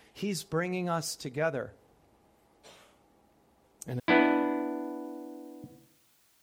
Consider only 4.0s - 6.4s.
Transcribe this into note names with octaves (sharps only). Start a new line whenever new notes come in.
B3 D4 E4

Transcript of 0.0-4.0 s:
He's bringing us together. And